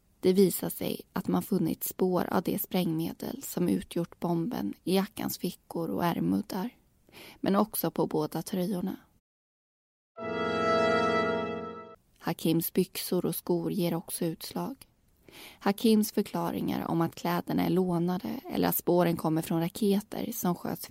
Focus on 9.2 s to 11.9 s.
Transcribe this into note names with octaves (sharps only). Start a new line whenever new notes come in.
F2 A2 A#3 G#4 A#4 E5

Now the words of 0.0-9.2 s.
Det visar sig att man funnit spår av det sprängmedel som utgjort bomben i jackans fickor och ärmuddar. Men också på båda tröjorna.